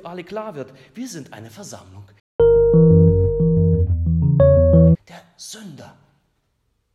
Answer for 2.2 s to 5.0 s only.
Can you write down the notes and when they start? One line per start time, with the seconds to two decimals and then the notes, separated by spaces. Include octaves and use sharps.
2.40 G1 A#4
2.57 G1
2.74 E3
2.91 F#2
3.07 G1
3.23 G1
3.40 E3
3.57 F#2
3.73 E2
3.90 E2
4.07 E3
4.22 C#3
4.40 E2 C#5
4.57 E2
4.73 E3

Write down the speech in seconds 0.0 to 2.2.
alle klar wird, wir sind eine Versammlung